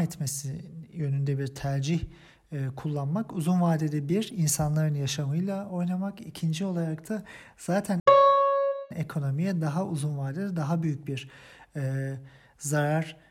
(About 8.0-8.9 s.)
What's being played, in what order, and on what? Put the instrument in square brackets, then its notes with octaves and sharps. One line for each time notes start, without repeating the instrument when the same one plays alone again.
[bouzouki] C#5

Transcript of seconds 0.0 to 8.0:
etmesi yönünde bir tercih e, kullanmak. Uzun vadede bir insanların yaşamıyla oynamak. İkinci olarak da zaten